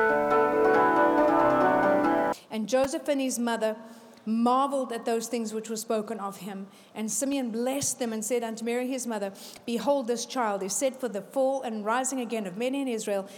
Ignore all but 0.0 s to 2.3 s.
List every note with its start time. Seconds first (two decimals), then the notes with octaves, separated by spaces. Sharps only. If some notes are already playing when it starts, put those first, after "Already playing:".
Already playing: A3 A4 B4
0.09 D3
0.30 A3 B3 A4
0.52 A2
0.64 F#4
0.74 E3 B3 E4
0.96 D3 D4
1.17 B3 D4
1.28 E3 E4
1.39 C3 C4
1.50 D4
1.60 F#3 B3 F#4
1.83 A2 G3 G4
2.04 E3 B3 E4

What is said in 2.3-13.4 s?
And Joseph and his mother marveled at those things which were spoken of him. And Simeon blessed them and said unto Mary his mother, Behold, this child is set for the fall and rising again of many in Israel,